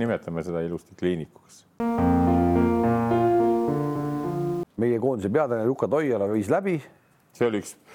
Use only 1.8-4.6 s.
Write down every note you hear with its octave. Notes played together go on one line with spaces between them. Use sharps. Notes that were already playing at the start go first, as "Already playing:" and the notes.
Already playing: A#3
F2
F4
A#3
A#2
F4
A#3
D3
D3
F3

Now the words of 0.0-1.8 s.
nimetame seda ilusti kliinikuks